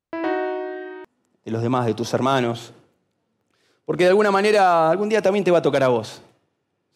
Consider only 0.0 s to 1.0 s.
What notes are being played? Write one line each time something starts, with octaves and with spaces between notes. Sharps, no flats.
E4
D#4 F#4